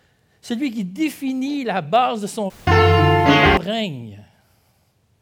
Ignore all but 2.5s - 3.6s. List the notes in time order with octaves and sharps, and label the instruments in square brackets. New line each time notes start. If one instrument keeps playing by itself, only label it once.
[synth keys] F#2 E3 E4 [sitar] F4 A4
[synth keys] D3 D#4
[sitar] G#3 C#4 [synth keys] D4 D#7
[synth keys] G#1 D#2 G3 [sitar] F4 G4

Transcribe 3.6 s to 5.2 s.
règne.